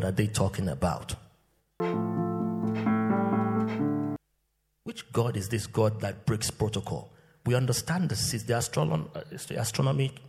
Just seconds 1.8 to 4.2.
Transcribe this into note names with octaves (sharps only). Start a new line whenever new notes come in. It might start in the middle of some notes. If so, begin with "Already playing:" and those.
Already playing: F3 A4
A2
F3
A2
A2
A2
G3
A2
A3
D3